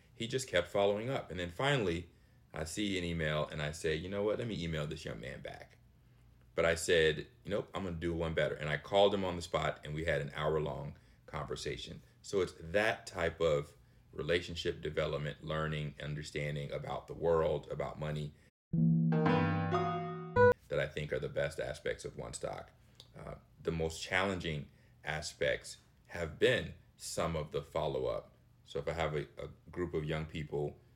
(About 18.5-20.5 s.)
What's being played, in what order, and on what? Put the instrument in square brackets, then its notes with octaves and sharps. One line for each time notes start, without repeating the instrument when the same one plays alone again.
[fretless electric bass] E3 A#3
[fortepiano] D#3
G2 B3
F#4 F5 D#6
[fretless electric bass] G#2 [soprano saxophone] B4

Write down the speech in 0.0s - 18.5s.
He just kept following up. And then finally, I see an email and I say, you know what, let me email this young man back. But I said, know, I'm going to do one better. And I called him on the spot and we had an hour long conversation. So it's that type of relationship development, learning, understanding about the world, about money,